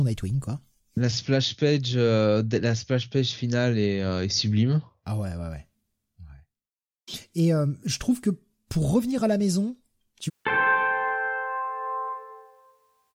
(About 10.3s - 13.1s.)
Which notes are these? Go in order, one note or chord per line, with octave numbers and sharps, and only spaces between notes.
A4 C5 G5